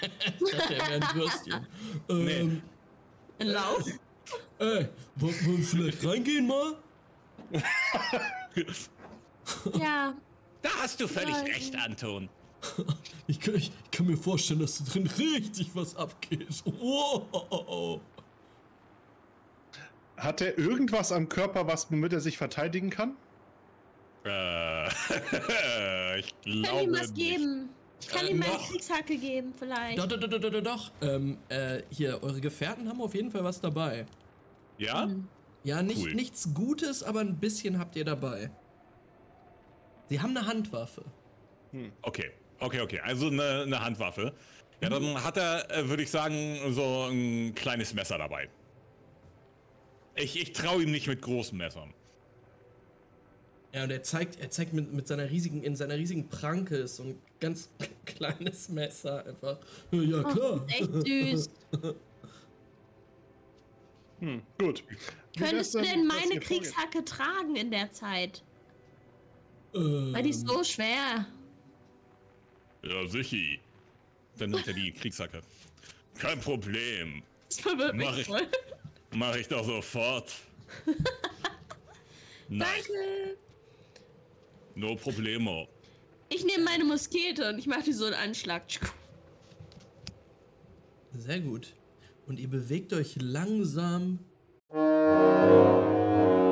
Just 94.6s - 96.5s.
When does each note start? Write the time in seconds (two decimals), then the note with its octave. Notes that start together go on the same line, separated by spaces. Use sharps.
94.72 D#3
95.07 F#2
95.41 G#2
95.75 G#2
96.11 F#2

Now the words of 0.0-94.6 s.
ich dachte er wäre ein Würstchen. ähm, nee. Lauf? Ey, wollen wir vielleicht reingehen mal? ja. Da hast du völlig ja. recht, Anton. Ich kann, ich kann, mir vorstellen, dass da drin richtig was abgeht. Oh. Hat er irgendwas am Körper, was womit er sich verteidigen kann? Äh, ich glaube. Kann ihm was geben. Ich kann äh, ihm meine Kriegshacke geben, vielleicht. Doch, doch, doch, doch, doch, doch. Ähm, äh, hier, eure Gefährten haben auf jeden Fall was dabei. Ja? Mhm. Ja, nicht, cool. nichts Gutes, aber ein bisschen habt ihr dabei. Sie haben eine Handwaffe. Hm. Okay, okay, okay. Also eine, eine Handwaffe. Ja, dann mhm. hat er, äh, würde ich sagen, so ein kleines Messer dabei. Ich, ich traue ihm nicht mit großen Messern. Ja, und er zeigt, er zeigt mit, mit seiner riesigen, in seiner riesigen Pranke so ein ganz kleines Messer einfach. Ja, klar. Oh, echt süß. hm, gut. Könntest du denn meine Kriegshacke tragen in der Zeit? Ähm. Weil die ist so schwer. Ja, sicher. Dann nimmt er die Kriegshacke. Kein Problem. Das verwirrt mach mich ich, voll. Mach ich doch sofort. Danke. No problemo. Ich nehme meine Muskete und ich mache die so einen Anschlag. Sehr gut. Und ihr bewegt euch langsam